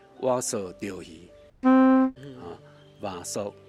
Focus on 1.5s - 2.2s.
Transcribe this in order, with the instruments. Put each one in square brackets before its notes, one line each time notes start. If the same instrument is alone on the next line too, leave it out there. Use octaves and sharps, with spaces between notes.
[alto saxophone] C4